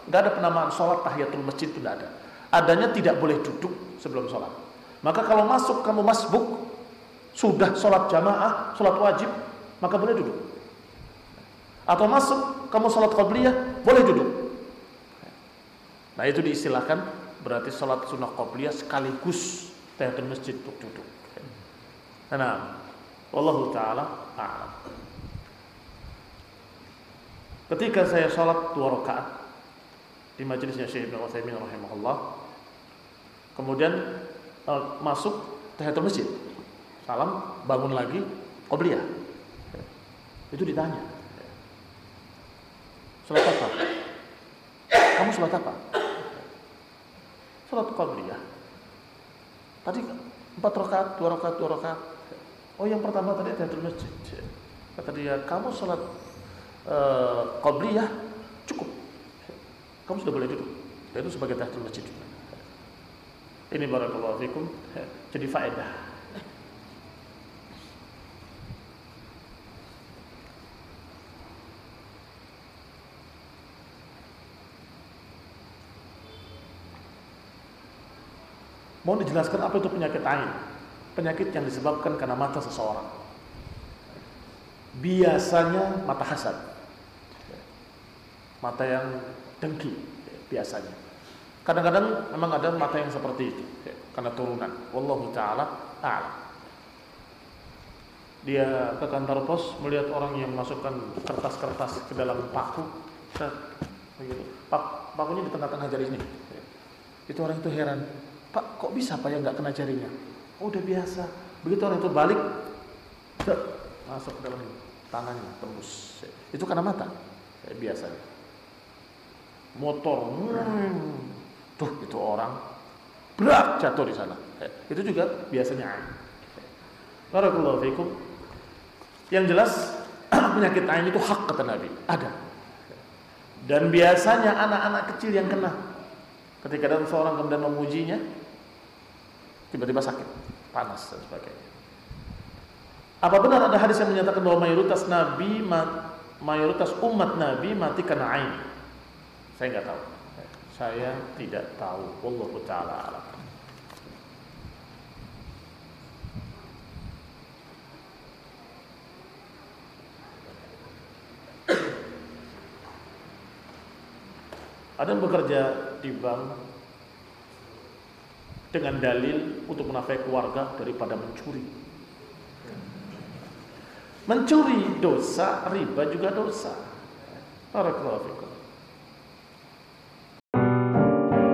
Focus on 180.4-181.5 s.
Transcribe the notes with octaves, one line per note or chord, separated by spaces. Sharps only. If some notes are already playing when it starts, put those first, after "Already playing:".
B2 G3 B3
D3 G3 A#3 C#4
D3 G3 A#3 C#4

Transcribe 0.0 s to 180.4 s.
Tidak ada penamaan sholat tahiyatul masjid itu tidak ada. Adanya tidak boleh duduk sebelum sholat. Maka kalau masuk kamu masbuk, sudah sholat jamaah, sholat wajib, maka boleh duduk. Atau masuk kamu sholat qabliyah, boleh duduk. Nah itu diistilahkan berarti sholat sunnah qabliyah sekaligus tahiyatul masjid untuk duduk. Nah, Wallahu taala a'lam. Ketika saya sholat dua rakaat di majelisnya Syekh Ibnu Utsaimin rahimahullah, kemudian uh, masuk tahiyatul masjid, salam, bangun lagi, qobliyah. Itu ditanya. Sholat apa? Kamu sholat apa? Sholat qobliyah. Tadi empat rakaat, dua rakaat, dua rakaat. Oh yang pertama tadi tahiyatul masjid. Kata dia, kamu sholat uh, qabliyah cukup. Kamu sudah boleh duduk. Dan itu sebagai tahiyatul masjid juga. Ini barakallahu fikum. Jadi faedah. Mau dijelaskan apa itu penyakit ain? penyakit yang disebabkan karena mata seseorang. Biasanya mata hasad. Mata yang dengki biasanya. Kadang-kadang memang ada mata yang seperti itu karena turunan. Wallahu taala a'lam. Dia ke kantor pos melihat orang yang masukkan kertas-kertas ke dalam paku. Begitu. Pak, pakunya di tengah-tengah jari ini. Itu orang itu heran. Pak, kok bisa Pak yang nggak kena jarinya? Oh, udah biasa. Begitu orang itu balik, masuk ke dalam tangannya, tembus. Itu karena mata. Kayak biasa. Motor, hmm, tuh itu orang berat jatuh di sana. Itu juga biasanya ain. Barakallahu fikum. Yang jelas penyakit ain itu hak kata Nabi, ada. Dan biasanya anak-anak kecil yang kena. Ketika ada seorang kemudian memujinya, tiba-tiba sakit panas dan sebagainya. Apa benar ada hadis yang menyatakan bahwa mayoritas nabi mayoritas umat nabi mati karena ain? Saya nggak tahu. Saya tidak tahu. Wallahu taala alam. Ada yang bekerja di bank dengan dalil untuk menafkahi keluarga daripada mencuri. Mencuri dosa, riba juga dosa. Barakallahu.